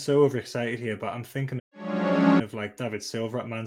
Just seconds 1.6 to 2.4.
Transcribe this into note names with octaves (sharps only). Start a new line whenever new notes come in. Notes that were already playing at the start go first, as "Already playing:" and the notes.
F3 F#3 G#3 C#4 D4 C#5